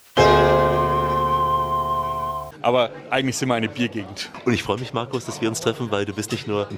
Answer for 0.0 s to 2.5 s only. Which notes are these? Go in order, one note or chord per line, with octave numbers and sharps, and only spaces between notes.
D2 A#2 C4 G#4 C5 G#5 C6 G7